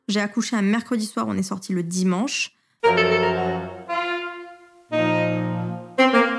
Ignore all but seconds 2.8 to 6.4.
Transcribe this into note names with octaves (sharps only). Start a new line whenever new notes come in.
F#2 F3 A#4
A4
A4
A#4
F#4
F4
A#2 F3 D#4
C4
A#3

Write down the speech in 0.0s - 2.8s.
J'ai accouché un mercredi soir. On est sorti le dimanche